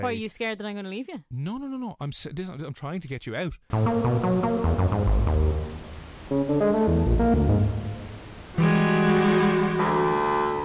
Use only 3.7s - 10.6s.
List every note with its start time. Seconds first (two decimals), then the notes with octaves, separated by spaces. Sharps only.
3.73 A2
3.86 A#3
4.04 B2
4.24 F#3
4.43 A#3
4.64 E2
4.78 F#2
4.92 G#2
5.06 G#1
5.27 D#2
6.31 C#3
6.49 D3
6.60 G#3
6.74 A3
6.87 E2
7.06 A#1
7.19 A#3
7.34 D2
7.48 G#2
8.58 E3 G3 G#3 F#4
9.79 D2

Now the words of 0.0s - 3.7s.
Why are you scared that I'm going to leave you? No, no, no, no. I'm this, I'm trying to get you out.